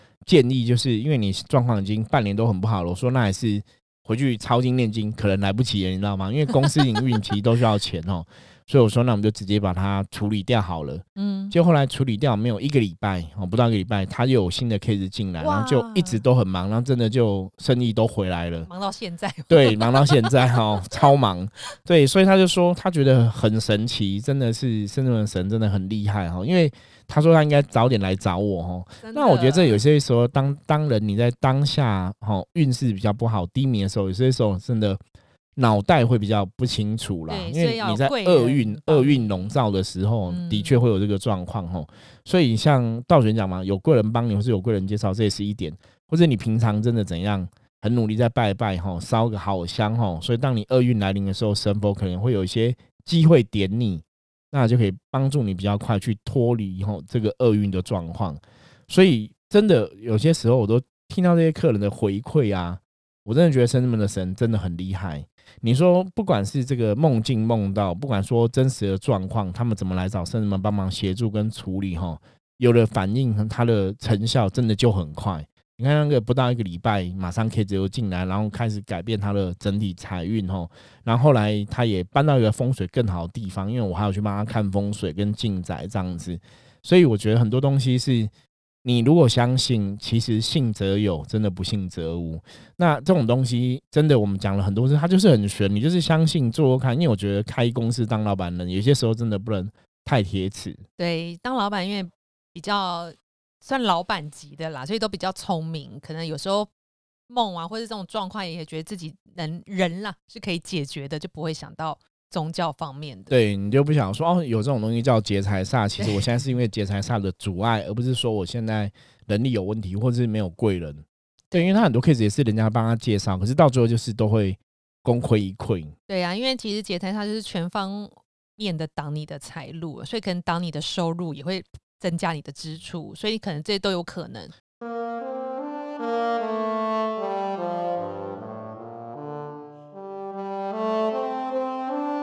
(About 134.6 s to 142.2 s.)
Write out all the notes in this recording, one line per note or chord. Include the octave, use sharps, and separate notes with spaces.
A#3
C4
D4
A#3
A3
G3
F3
G2
A2
A#2
D3
G3
G3
A3
C4
C4
D4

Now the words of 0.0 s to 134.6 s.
建议就是因为你状况已经半年都很不好了，我说那还是回去抄经念经，可能来不及了，你知道吗？因为公司营运其实都需要钱哦。所以我说，那我们就直接把它处理掉好了。嗯，就后来处理掉没有一个礼拜哦，不到一个礼拜，他又有新的 case 进来，然后就一直都很忙，然后真的就生意都回来了，忙到现在。对，忙到现在哈，超忙。对，所以他就说他觉得很神奇，真的是深圳的神真的很厉害哈。因为他说他应该早点来找我哈。那我觉得这有些时候，当当人你在当下哈运势比较不好低迷的时候，有些时候真的。脑袋会比较不清楚啦，因为你在厄运厄运笼罩的时候，的确会有这个状况吼。所以像道玄讲嘛，有贵人帮你，或是有贵人介绍，这也是一点。或者你平常真的怎样，很努力在拜拜吼，烧个好香吼。所以当你厄运来临的时候，神佛可能会有一些机会点你，那就可以帮助你比较快去脱离吼这个厄运的状况。所以真的有些时候，我都听到这些客人的回馈啊，我真的觉得神们的神真的很厉害。你说，不管是这个梦境梦到，不管说真实的状况，他们怎么来找圣人们帮忙协助跟处理哈？有了反应，它的成效真的就很快。你看那个不到一个礼拜，马上 K 就进来，然后开始改变他的整体财运哈。然后后来他也搬到一个风水更好的地方，因为我还要去帮他看风水跟进宅这样子。所以我觉得很多东西是。你如果相信，其实信则有，真的不信则无。那这种东西，真的我们讲了很多次，它就是很玄。你就是相信做做看，因为我觉得开公司当老板人，有些时候真的不能太铁齿。对，当老板因为比较算老板级的啦，所以都比较聪明。可能有时候梦啊，或者这种状况，也觉得自己能人啦是可以解决的，就不会想到。宗教方面的，对你就不想说哦，有这种东西叫劫财煞。其实我现在是因为劫财煞的阻碍，而不是说我现在能力有问题，或者是没有贵人。对，因为他很多 case 也是人家帮他介绍，可是到最后就是都会 功亏一篑。对啊，因为其实劫财煞就是全方面的挡你的财路，所以可能挡你的收入也会。增加你的支出，所以可能这些都有可能。